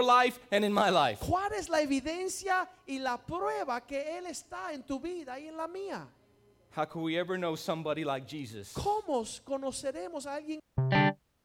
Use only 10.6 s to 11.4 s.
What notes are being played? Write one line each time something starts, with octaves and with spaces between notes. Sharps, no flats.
C3
D3 G3 D4